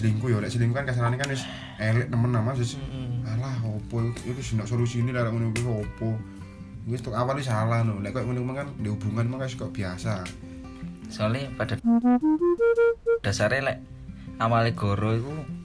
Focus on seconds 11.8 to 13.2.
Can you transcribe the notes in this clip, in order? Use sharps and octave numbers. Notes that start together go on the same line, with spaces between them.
A#3
B3
D#4
F4
A#4
A#4
A#4